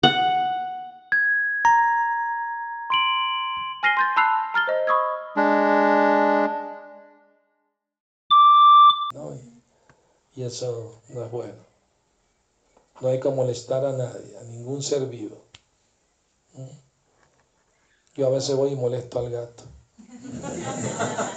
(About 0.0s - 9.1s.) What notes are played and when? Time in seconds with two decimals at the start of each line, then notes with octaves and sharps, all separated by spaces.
0.03 F#5
1.12 G#6
1.65 A#5
2.90 C6 D7 F#7
3.83 G#5 F6 A#6 C7 D#7 G7
3.97 C6 G6 A6
4.16 A5 B5 E6 F#6 C7 F7
4.54 A#5 F6 A6 G7
4.67 C5 D#5
4.87 B5 C#6 D#6 E6 G#6
5.36 G#3 D4
8.31 D6